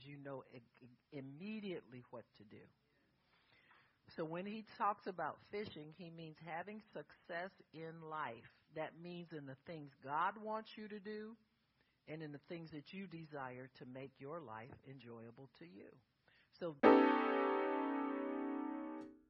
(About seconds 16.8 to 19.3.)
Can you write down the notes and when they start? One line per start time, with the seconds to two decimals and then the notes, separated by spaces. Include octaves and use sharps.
16.83 B3 C#4 D#4 G4 A4